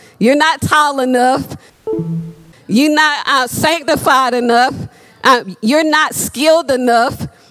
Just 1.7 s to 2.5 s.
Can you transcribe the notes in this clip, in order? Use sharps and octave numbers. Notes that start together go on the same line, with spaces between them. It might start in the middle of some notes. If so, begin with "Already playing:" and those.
A4
E4
E3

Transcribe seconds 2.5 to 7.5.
You're not uh, sanctified enough. Uh, you're not skilled enough.